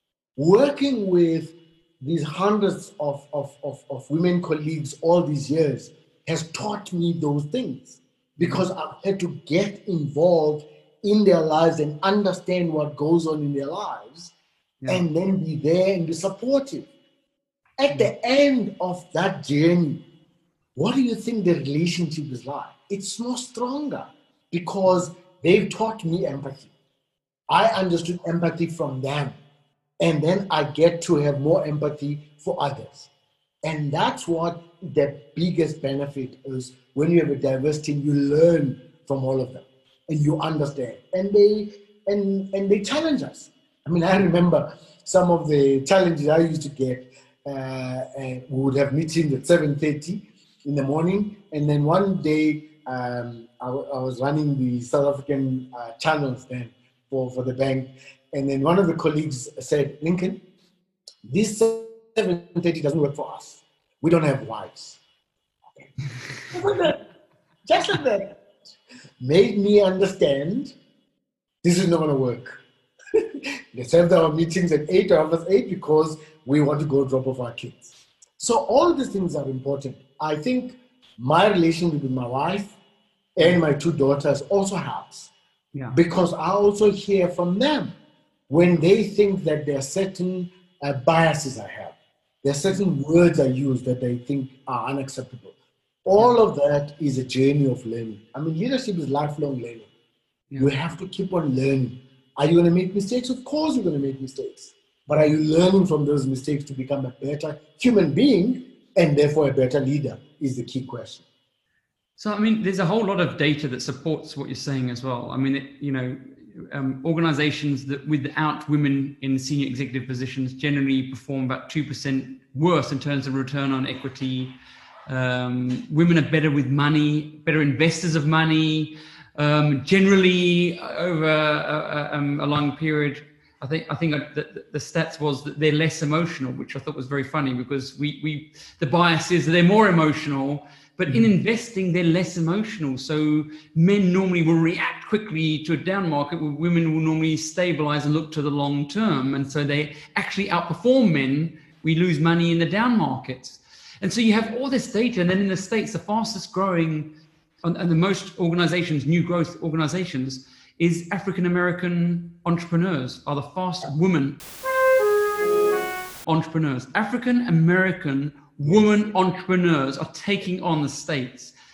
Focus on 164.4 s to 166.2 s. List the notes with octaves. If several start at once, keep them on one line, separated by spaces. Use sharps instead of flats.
C5
G#4
F#2 C#3 F3 G#3 G#4
F#4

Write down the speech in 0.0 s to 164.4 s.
Working with these hundreds of, of, of, of women colleagues all these years has taught me those things because I've had to get involved in their lives and understand what goes on in their lives yeah. and then be there and be supportive. At the end of that journey, what do you think the relationship is like? It's more stronger because they've taught me empathy. I understood empathy from them. And then I get to have more empathy for others. And that's what the biggest benefit is when you have a diverse team, you learn from all of them and you understand. And they and and they challenge us. I mean, I remember some of the challenges I used to get. Uh, and we would have meetings at 7.30 in the morning. And then one day, um, I, I, was running the South African uh, channels then for, for the bank. And then one of the colleagues said, Lincoln, this 7.30 doesn't work for us. We don't have wives. Okay. Just like that. Made me understand this is not going to work. Let's have our meetings at 8 or half 8 because we want to go drop off our kids. So all these things are important. I think my relationship with my wife and my two daughters also helps. Yeah. Because I also hear from them when they think that there are certain uh, biases I have, there are certain words I use that they think are unacceptable. All of that is a journey of learning. I mean, leadership is lifelong learning. Yeah. You have to keep on learning. Are you going to make mistakes? Of course, you're going to make mistakes. But are you learning from those mistakes to become a better human being and therefore a better leader is the key question. So, I mean, there's a whole lot of data that supports what you're saying as well. I mean, it, you know, um, organizations that without women in senior executive positions generally perform about 2% worse in terms of return on equity. Um, women are better with money, better investors of money. Um, generally, over a, a, um, a long period, I think I think the, the, stats was that they're less emotional, which I thought was very funny because we we the bias is that they're more emotional, but in investing they're less emotional. So men normally will react quickly to a down market, where women will normally stabilize and look to the long term, and so they actually outperform men. We lose money in the down markets, and so you have all this data, and then in the states, the fastest growing and the most organizations, new growth organizations is African American entrepreneurs are the fast women